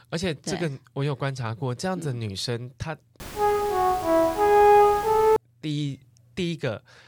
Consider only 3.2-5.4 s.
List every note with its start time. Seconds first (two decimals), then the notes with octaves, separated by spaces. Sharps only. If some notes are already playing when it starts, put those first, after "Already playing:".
3.37 G#4
3.71 F#4
4.03 E4
4.37 G#4
5.04 A4